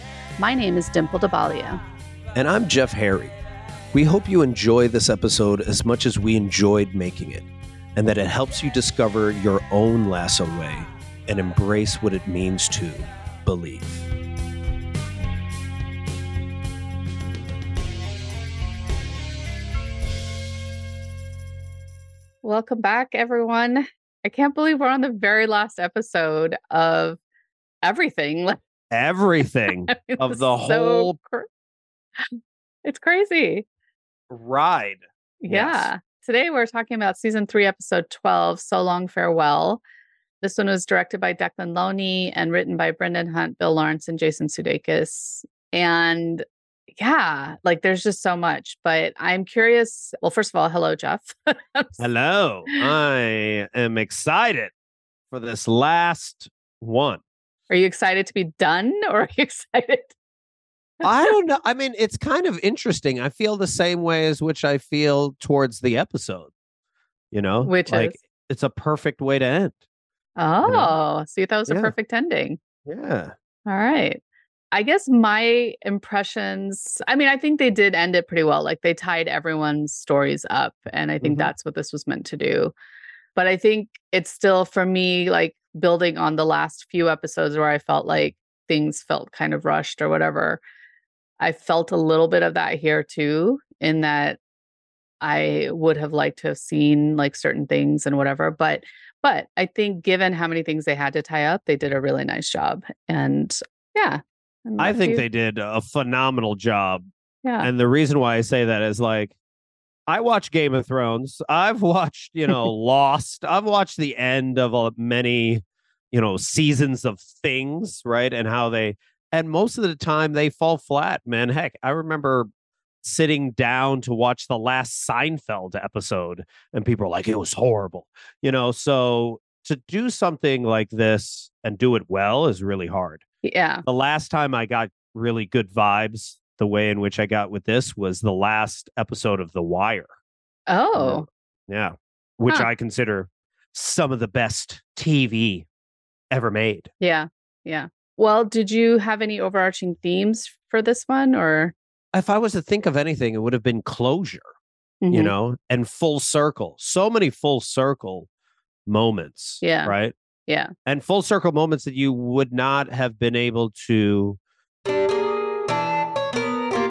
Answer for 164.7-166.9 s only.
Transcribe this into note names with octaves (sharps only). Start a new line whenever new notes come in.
G3 D4
A#3 G#4
E3 D4
C#5
B3 A#4
A#3 F4 G4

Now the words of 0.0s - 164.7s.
My name is Dimple Dabalia. And I'm Jeff Harry. We hope you enjoy this episode as much as we enjoyed making it, and that it helps you discover your own lasso way and embrace what it means to believe. Welcome back, everyone. I can't believe we're on the very last episode of everything. Everything of the whole cr- it's crazy. ride. Yeah. Today we're talking about season three, episode 12, So Long Farewell. This one was directed by Declan Lowney and written by Brendan Hunt, Bill Lawrence, and Jason Sudeikis. And yeah, like there's just so much. But I'm curious. Well, first of all, hello, Jeff. Hello. I am excited for this last one. Are you excited to be done or are you excited? I don't know. I mean, it's kind of interesting. I feel the same way as which I feel towards the episode. You know, Which like is? it's a perfect way to end. Oh, so you thought it was a perfect ending. Yeah. All right. I guess my impressions, I mean, I think they did end it pretty well. Like they tied everyone's stories up. And I think Mhm. that's what this was meant to do. But I think it's still, for me, like building on the last few episodes where I felt like things felt kind of rushed or whatever. I felt a little bit of that here too, in that I would have liked to have seen like certain things and whatever. But but I think given how many things they had to tie up, they did a really nice job. And yeah. I think you- they did a phenomenal job. yeah. And the reason why I say that is like, I watch Game of Thrones. I've watched, you know, Lost. I've watched the end of uh, many, you know, seasons of things, right? And how they, and most of the time they fall flat, man. Heck, I remember sitting down to watch the last Seinfeld episode and people were like, it was horrible, you know? So to do something like this and do it well is really hard yeah. the last time I got really good vibes, the way in which I got with this was the last episode of The Wire. Oh. Yeah. Which Huh. I consider some of the best TV ever made. Yeah. Yeah. Well, did you have any overarching themes for this one or If I was to think of anything, it would have been closure, you Mhm. know, and full circle. So many full circle moments. Yeah. Right. Yeah. And full circle moments that you would not have been able to